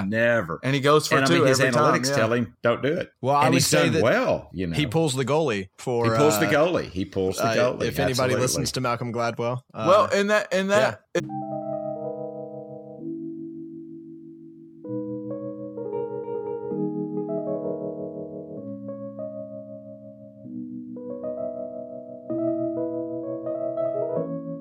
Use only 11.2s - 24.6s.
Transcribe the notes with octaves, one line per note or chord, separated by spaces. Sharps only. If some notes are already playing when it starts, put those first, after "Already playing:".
Already playing: C#3 G#3 D#4
G5
E5
D#5
E5
D#5
A#4
B4
D#3 A#3 C#4 E4
B2 G#3 D#4 B4
C#5
A#4
G#4
A#4
A#4
G#4
A#4
D#3 G3 A#3 D#4 G#4
G#4
E5
D#5
C#5
B4
A#4
A#2 G#3 C#4 C#5
C#5
D#5
B2 G3 B3 D#4
B4
C#5
D#5
E5
B2 A#3 E4 D#5
E5
D#5
B4
C#5
D#5
E5
E5
D#5
G#4
A#4
B4
E3 A#3 C#4 C#5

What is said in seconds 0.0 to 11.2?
never. And he goes for And I two mean, his every analytics time. yeah. tell him don't do it. Well, I and would he's say done that well. You know, He pulls the goalie for. He pulls the uh, goalie. He pulls the uh, goalie. if anybody absolutely. listens to Malcolm Gladwell, uh, well, and that and that yeah.